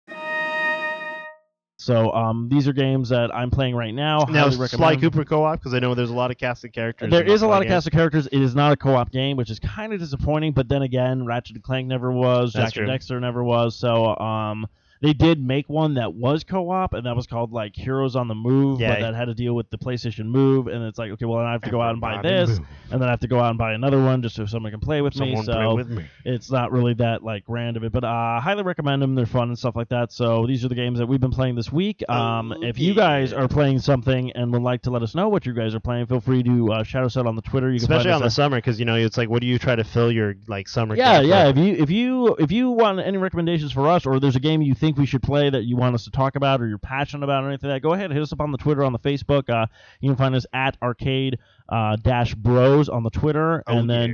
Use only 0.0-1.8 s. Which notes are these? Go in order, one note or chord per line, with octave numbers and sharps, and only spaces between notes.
D#5 A#5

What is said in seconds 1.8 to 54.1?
So, um, these are games that I'm playing right now. now Sly. Cooper co-op because I know there's a lot of casted characters. There is a lot of game. cast characters. It is not a co-op game, which is kind of disappointing. But then again, Ratchet and Clank never was. That's Jak and. Daxter never was. So um, they did make one that was co-op, and that was called like Heroes on the Move. Yeah. But that had to deal with the PlayStation Move, and it's like, okay, well, then I have to go out and buy this, move. and then I have to go out and buy another one just so someone can play with me. So with me. it's not really that like grand of it, but uh, I highly recommend them. They're fun and stuff like that. So these are the games that we've been playing this week. Um, Oh, if you guys are playing something and would like to let us know what you guys are playing, feel free to uh, shout us out on the Twitter. You can Especially on the summer because you know it's like, what do you try to fill your like summer? yeah, yeah. with? If you if you if you want any recommendations for us, or there's a game you think we should play that you want us to talk about, or you're passionate about, or anything like that, go ahead and hit us up on the Twitter, on the Facebook. Uh, you can find us at Arcade uh, Dash Bros on the Twitter, Oh, and then yeah.